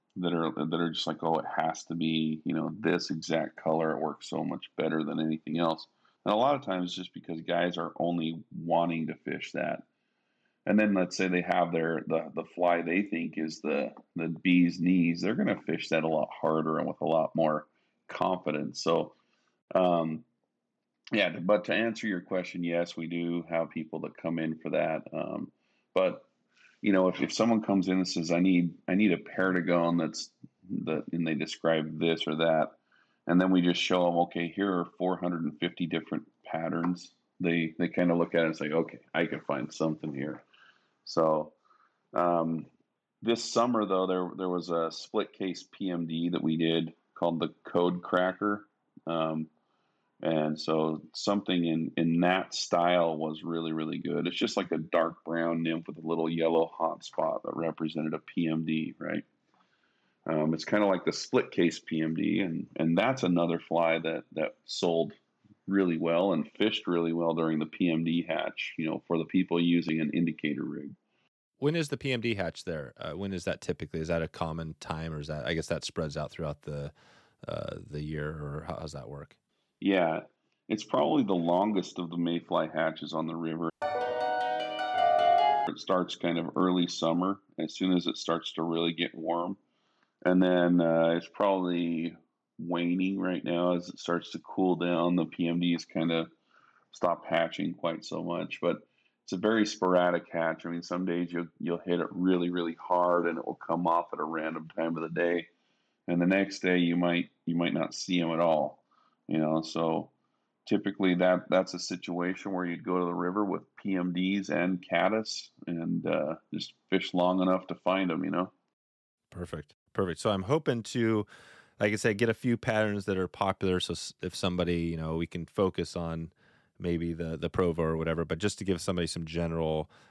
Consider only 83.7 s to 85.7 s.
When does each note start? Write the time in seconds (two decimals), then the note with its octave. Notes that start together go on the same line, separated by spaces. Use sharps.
83.82 D5 F#5
83.95 B4
84.01 D#4
84.07 D5
84.20 F#5
84.41 D#4
84.60 D5
84.79 F#5
84.94 F5
84.98 D5 D#5
85.18 F#4 F5
85.38 G#4